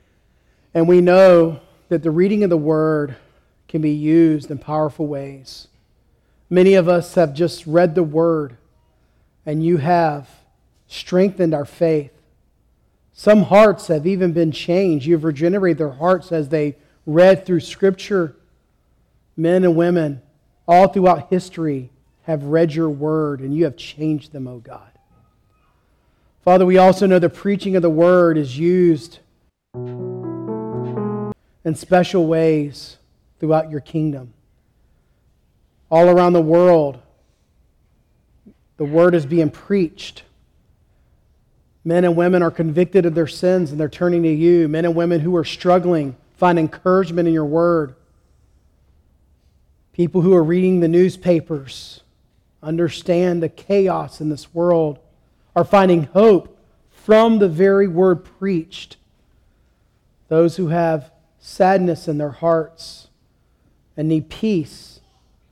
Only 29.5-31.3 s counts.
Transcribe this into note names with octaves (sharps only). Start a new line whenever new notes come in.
B2
F#3
E4
A3
B2
G#3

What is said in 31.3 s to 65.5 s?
in special ways throughout your kingdom. All around the world, the word is being preached. Men and women are convicted of their sins and they're turning to you. Men and women who are struggling find encouragement in your word. People who are reading the newspapers understand the chaos in this world, are finding hope from the very word preached. Those who have sadness in their hearts and need peace